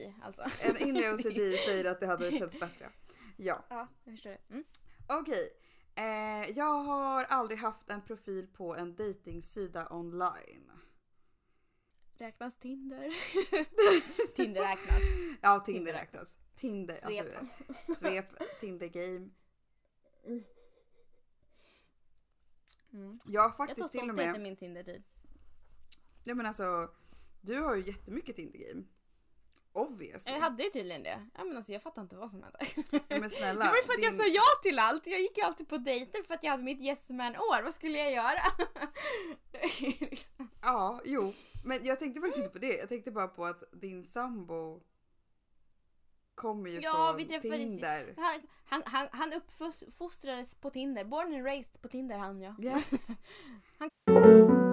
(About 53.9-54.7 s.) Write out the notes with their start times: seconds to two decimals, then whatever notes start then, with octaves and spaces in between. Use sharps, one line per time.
54.07 F#3 A4
54.16 A#4
54.23 A3 A4
54.49 B3